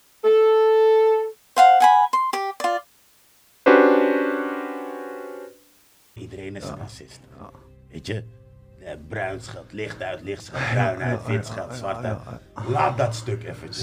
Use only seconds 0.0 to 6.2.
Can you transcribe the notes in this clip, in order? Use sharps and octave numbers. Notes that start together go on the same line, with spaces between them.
A4
C5 F5 F#5
F#5 G#5 B5
C6
G4 D6
F4 D5
C#4 D4 F#4 G4 B4 C5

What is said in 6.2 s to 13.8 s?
Iedereen is een racist. Weet je? Eh, Bruin schat, licht uit, licht schat, bruin uit, wit schat, zwart uit. Laat dat stuk eventjes.